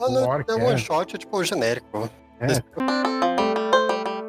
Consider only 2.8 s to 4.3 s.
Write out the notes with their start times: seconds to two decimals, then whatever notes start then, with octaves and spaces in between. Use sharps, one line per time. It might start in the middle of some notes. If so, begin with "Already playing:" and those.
Already playing: C4
2.88 D4
3.05 A4
3.22 F3
3.38 G3 A3
3.56 G3
3.73 C5
3.89 G3
4.06 G3